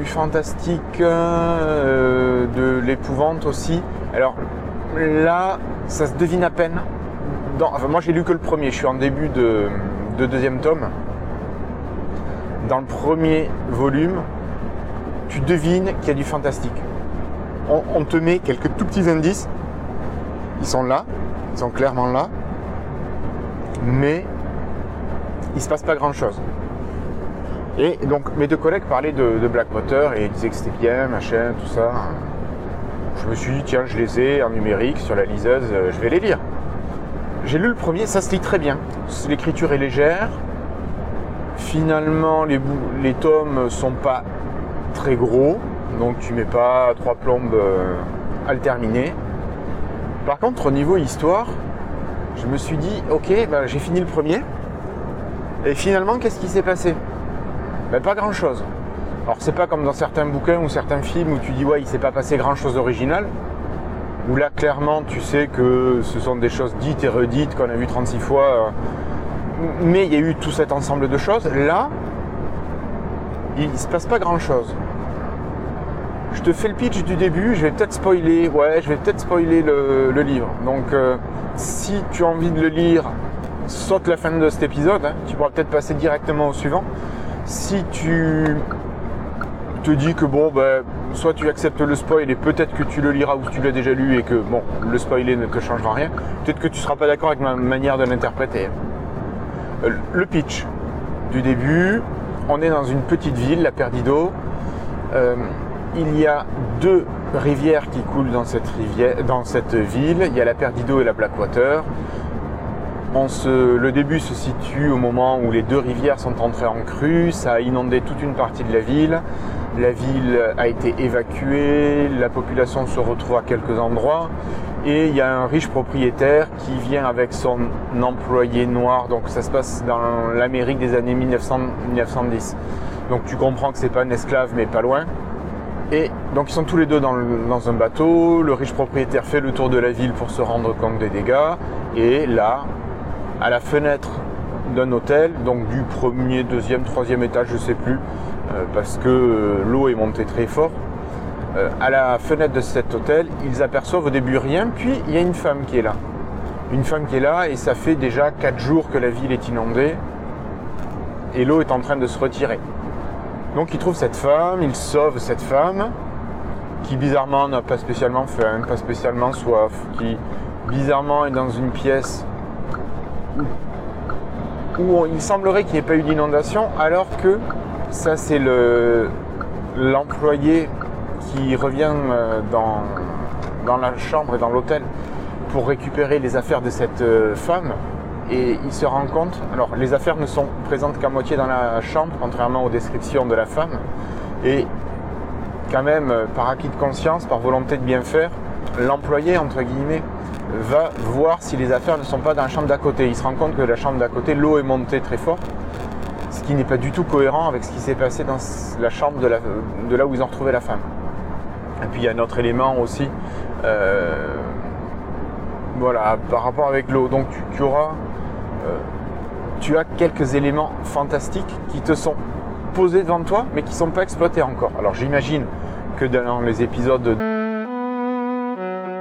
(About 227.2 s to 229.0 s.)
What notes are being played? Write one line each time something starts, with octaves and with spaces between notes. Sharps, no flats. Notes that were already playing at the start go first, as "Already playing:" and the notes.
Already playing: A3
B3
F#3